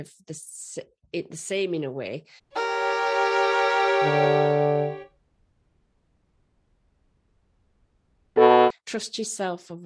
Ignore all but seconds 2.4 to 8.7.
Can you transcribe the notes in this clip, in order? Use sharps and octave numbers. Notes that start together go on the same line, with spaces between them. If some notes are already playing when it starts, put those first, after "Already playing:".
G4 A#4 C#5
D3
B2 A4